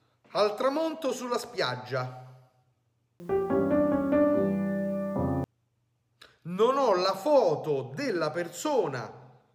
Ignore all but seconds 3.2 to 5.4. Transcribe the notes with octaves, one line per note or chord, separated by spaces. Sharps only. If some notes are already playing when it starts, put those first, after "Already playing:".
Already playing: F3
G4
G2 E3 G3 C#4
D4
C#4
D4
G2 E3 G3
F2 C#3 F3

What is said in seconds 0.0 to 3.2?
al tramonto sulla spiaggia.